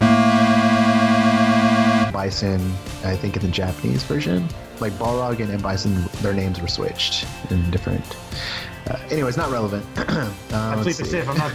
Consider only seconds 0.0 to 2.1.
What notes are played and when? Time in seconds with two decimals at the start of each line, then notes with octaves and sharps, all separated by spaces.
0.01 A2 A3 A#3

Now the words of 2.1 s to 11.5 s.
Bison, I think, in the Japanese version. Like, Balrog and M. Bison, their names were switched in different. Uh, it's not relevant. uh, I plead the fifth. I'm not